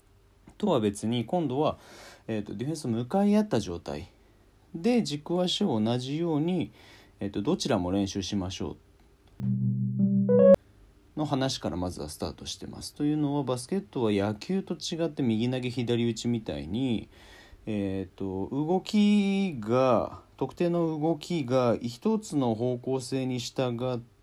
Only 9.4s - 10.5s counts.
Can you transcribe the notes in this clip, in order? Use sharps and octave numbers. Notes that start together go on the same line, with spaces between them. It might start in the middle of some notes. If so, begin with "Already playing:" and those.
Already playing: B2 G3
B2
G3
B4
G3 C#5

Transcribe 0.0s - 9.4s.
とは別に今度は、えー、とディフェンス向かい合った状態。で軸足を同じように、えー、とどちらも練習しましょう。